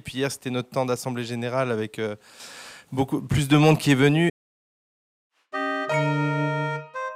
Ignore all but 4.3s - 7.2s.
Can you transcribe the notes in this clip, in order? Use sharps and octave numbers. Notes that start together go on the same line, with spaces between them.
C#4 G4 D#5
D3 A#4 D#5 A#5 C#7
C5